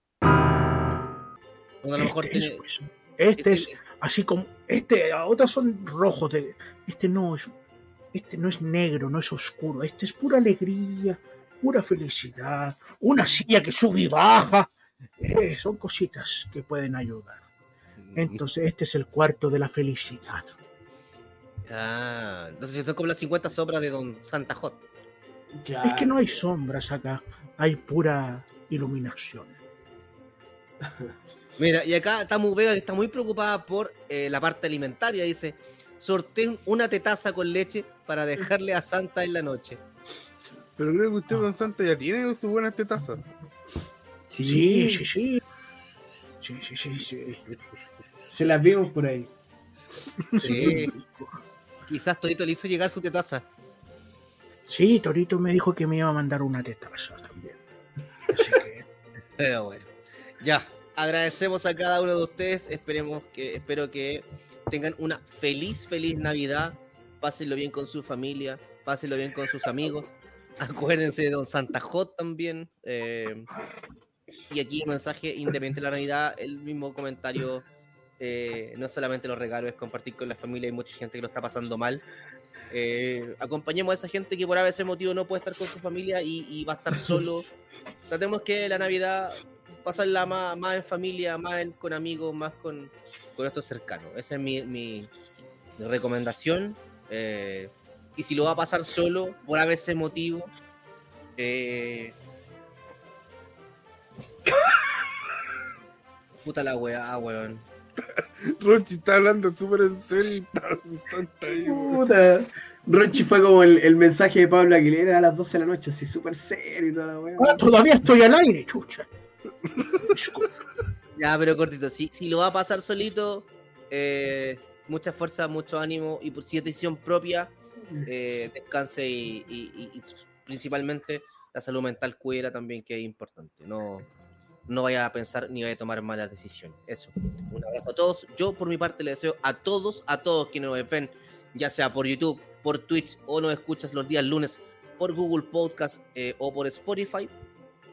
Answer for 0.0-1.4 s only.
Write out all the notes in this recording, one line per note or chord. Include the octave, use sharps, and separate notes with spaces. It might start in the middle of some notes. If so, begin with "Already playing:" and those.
E1 C3 D#3 B5 D#6 F6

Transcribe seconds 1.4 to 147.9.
Donde a lo mejor Este es, tiene- pues, este es este- así como este, otros son rojos de este no es este no es negro, no es oscuro, este es pura alegría, pura felicidad, una silla que sube y baja, eh, son cositas que pueden ayudar. Entonces este es el cuarto de la felicidad. Ah, entonces son como las 50 sombras de Don Santa Hot. Ya. Es que no hay sombras acá, hay pura iluminación. Mira, y acá está muy Vega que está muy preocupada por eh, la parte alimentaria. Dice: sorteen una tetaza con leche para dejarle a Santa en la noche. Pero creo que usted, Don Santa, ya tiene sus buenas tetazas. Sí, Sí, sí, sí. Sí, sí, sí, sí. Se las vimos por ahí. Sí. Quizás Torito le hizo llegar su tetaza. Sí, Torito me dijo que me iba a mandar una tetaza también. Así que Pero bueno, ya. Agradecemos a cada uno de ustedes. Esperemos que, espero que tengan una feliz, feliz Navidad. Pásenlo bien con su familia. Pásenlo bien con sus amigos. Acuérdense de Don Santa Hot también. eh, y aquí un mensaje independiente de la Navidad. El mismo comentario. eh, no solamente los regalos, es compartir con la familia. Hay mucha gente que lo está pasando mal. Eh, acompañemos a esa gente que por a veces motivo no puede estar con su familia y, y va a estar solo. Tratemos que la Navidad pasarla más, más en familia, más en- con amigos, más con, con nuestros cercanos. Esa es mi, mi- mi recomendación. Eh, y si lo va a pasar solo, por a veces motivo, eh, puta la weá, weón. Rochi está hablando súper en serio y está ahí. Puta. Rochi fue como el, el mensaje de Pablo Aguilera a las 12 de la noche, así súper serio y toda la weá. Ah, todavía estoy al aire, chucha. Ya, pero cortito, si, si lo va a pasar solito, eh, mucha fuerza, mucho ánimo y por si es decisión propia, eh, descanse y, y- y- y principalmente la salud mental cuida también, que es importante. No, no vaya a pensar ni vaya a tomar malas decisiones. Eso. Un abrazo a todos. Yo, por mi parte, le deseo a todos, a todos quienes nos ven, ya sea por YouTube, por Twitch o nos escuchas los días lunes por Google Podcast eh, o por Spotify.